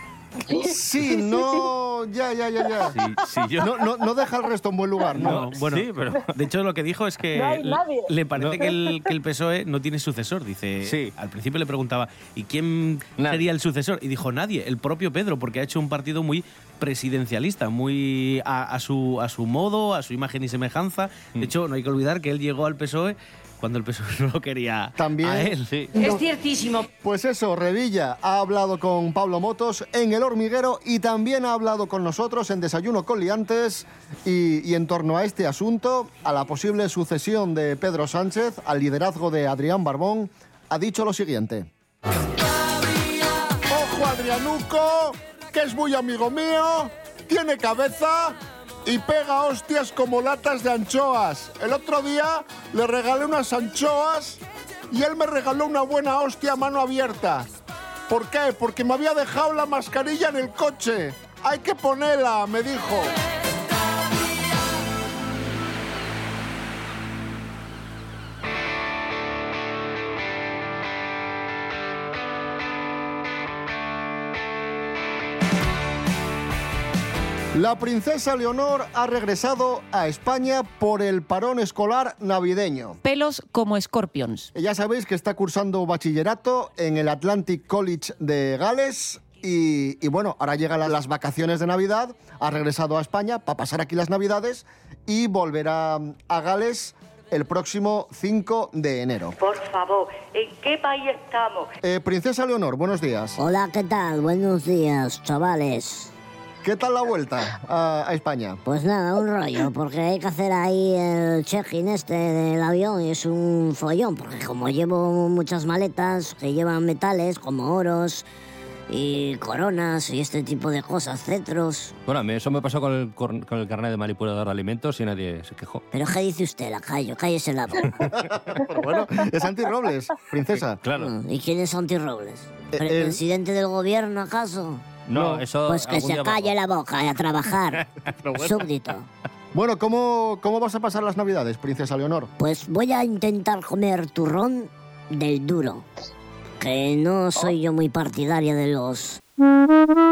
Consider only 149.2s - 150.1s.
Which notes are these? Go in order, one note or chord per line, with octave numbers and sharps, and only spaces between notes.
C#4
D#4
D#4
E4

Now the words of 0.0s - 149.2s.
Sí, no pero ya, ya, ya, ya. Sí, sí, yo- No, no, no deja el resto en buen lugar, ¿no? No, bueno, de hecho lo que dijo es que No hay le- nadie. le parece No. que, el, que el PSOE no tiene sucesor. Dice, al principio le preguntaba, ¿y quién sería el sucesor? Y dijo, nadie, el propio Pedro, porque ha hecho un partido muy presidencialista, muy a, a su, a su modo, a su imagen y semejanza. Mm. De hecho, no hay que olvidar que él llegó al PSOE cuando el PSOE no lo quería También. a él. Es ciertísimo. Pues eso, Revilla ha hablado con Pablo Motos en El Hormiguero y también ha hablado con nosotros en Desayuno con Liantes y, y en torno a este asunto, a la posible sucesión de Pedro Sánchez al liderazgo de Adrián Barbón, ha dicho lo siguiente. Ojo Adrianuco, que es muy amigo mío, tiene cabeza y pega hostias como latas de anchoas. El otro día le regalé unas anchoas y él me regaló una buena hostia a mano abierta. ¿Por qué? Porque me había dejado la mascarilla en el coche. Hay que ponerla, me dijo. La princesa Leonor ha regresado a España por el parón escolar navideño. Pelos como escorpions. Ya sabéis que está cursando bachillerato en el Atlantic College de Gales. Y, y bueno, ahora llegan la- las vacaciones de Navidad, ha regresado a España para pasar aquí las Navidades y volverá a Gales el próximo 5 de enero. Por favor, ¿en qué país estamos? Eh, princesa Leonor, buenos días. Hola, ¿qué tal? Buenos días, chavales. ¿Qué tal la vuelta a, a España? Pues nada, un rollo, porque hay que hacer ahí el check-in este del avión y es un follón, porque como llevo muchas maletas que llevan metales como oros y coronas y este tipo de cosas, cetros. Bueno, a mí eso me pasó con el, con el carnet de manipulador de alimentos y nadie se quejó. Pero ¿qué dice usted, lacayo? Cállese la boca. bueno, es Santi Robles, princesa. Claro. ¿Y quién es Santi Robles? Eh, ¿Pre- él- ¿Presidente del gobierno, acaso? No, eso Pues que algún se día calle la boca y a trabajar. bueno. Súbdito. Bueno, ¿cómo, ¿cómo vas a pasar las Navidades, princesa Leonor? Pues voy a intentar comer turrón del duro. Que no soy yo muy partidaria de los.